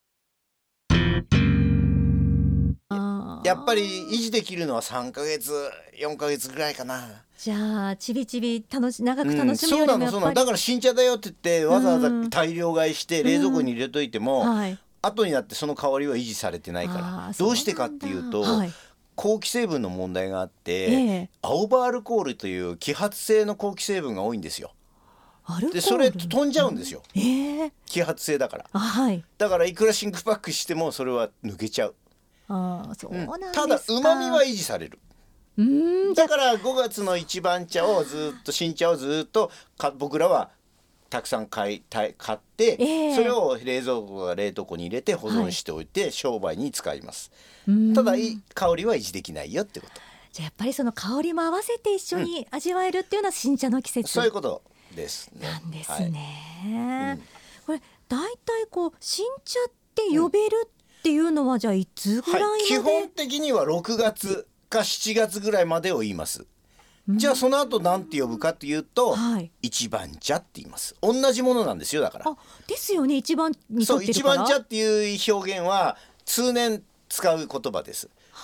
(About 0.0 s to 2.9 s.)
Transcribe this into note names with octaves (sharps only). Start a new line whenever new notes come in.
E1 E2 G#2 F3
C#2 F#2 C3 A#3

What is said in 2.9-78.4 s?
やっぱり維持できるのは3ヶ月 4ヶ月ぐらいかなじゃあちびちび楽し長くうん。楽しむそうよりなのそうなの。だもやっぱり、から新茶だよって言ってわざわざうん大量買いして冷蔵庫に入れといても、はい。後になってその香りは維持されてないかあらーどうしてかっていうと、そうなんだはい。後期成分の問題があって、ええ。青バールコールという揮発性の後期成分が多いんですよ。でそれ飛んじゃうんですよ。ええ。揮発性だから。あはい。だからいくら真空パックしてもそれは抜けちゃう、あーそううんなん。ただうまみは維持される だから5月の一番茶をずっと新茶をずっとか僕らは たくさん買いたい買って、ええ。それを冷蔵庫や冷凍庫に入れて保存しておいて商売に使います、うーん。ただいい香りは維持できないよってこと。じゃあやっぱりその香りも合わせて一緒に味わえるっていうのは新茶の季節。そういうことですね。なんですはい。ね。これ大体こう新茶って呼べる っていうのはじゃあいつぐらいまはい、で、基本的には6月か7月ぐらいまでを言います。じゃあその後なんて呼ぶかっていうと、はい一番茶って言います。同じものなんですよだから。あですよね一番にそう一とってるから番茶っていう表現は通年使う言葉です。